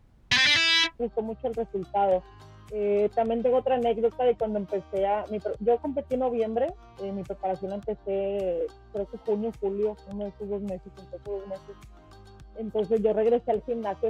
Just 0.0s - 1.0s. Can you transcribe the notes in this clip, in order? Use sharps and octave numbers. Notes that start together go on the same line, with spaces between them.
B3
C4
D4
E4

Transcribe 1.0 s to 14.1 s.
gustó mucho el resultado. Eh, también tengo otra anécdota de cuando empecé a... mi yo competí en noviembre, eh, mi preparación empecé creo que junio, julio, uno de esos dos meses, esos dos meses. Entonces yo regresé al gimnasio